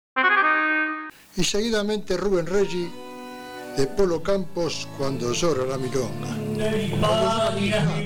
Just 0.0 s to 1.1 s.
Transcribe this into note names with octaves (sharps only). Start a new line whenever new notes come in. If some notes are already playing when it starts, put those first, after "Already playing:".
C4
F#4
G#4
G4
D#4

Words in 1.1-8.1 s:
Y seguidamente Rubén Reggi de Polo Campos cuando llora la milonga.